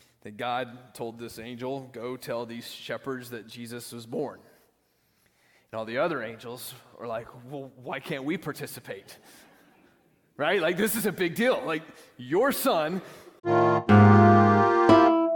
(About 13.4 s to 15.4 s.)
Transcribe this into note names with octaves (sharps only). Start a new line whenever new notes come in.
A2 D#3 F4
G#2 A#3 F4 G4
E4